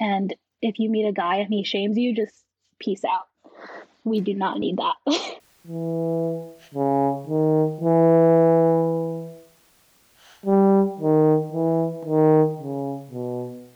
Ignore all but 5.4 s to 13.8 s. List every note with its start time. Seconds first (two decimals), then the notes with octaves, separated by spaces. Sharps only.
5.67 E3
6.74 C#3
7.27 D#3
7.81 E3
10.46 G3
11.00 D#3
11.52 E3
12.05 D#3
12.59 C#3
13.11 B2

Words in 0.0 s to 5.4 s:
And if you meet a guy and he shames you just peace out. We do not need that.